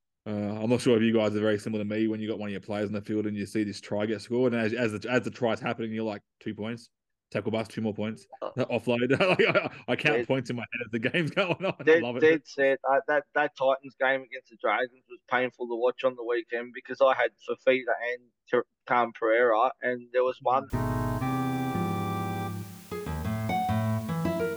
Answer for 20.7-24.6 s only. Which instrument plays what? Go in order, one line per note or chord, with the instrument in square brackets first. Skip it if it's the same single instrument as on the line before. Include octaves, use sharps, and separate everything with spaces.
[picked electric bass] G#1 B2 [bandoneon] G#3 A3 D#4
[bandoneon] E2 G4 D6 [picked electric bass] C3
[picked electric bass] G#2 F3
[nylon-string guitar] G#4
D#2
A2
F#5
A2
E3
E4
A#4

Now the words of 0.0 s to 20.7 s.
Uh, I'm not sure if you guys are very similar to me when you got one of your players in the field and you see this try get scored, and as as the, as the try's happening, you're like two points, tackle bust, two more points, uh, offload. I, I, count dead, points in my head as the game's going on. Dead, I love it. Dead set. Uh, that that Titans game against the Dragons was painful to watch on the weekend because I had Fifita and Khan Pereira, and there was one mm.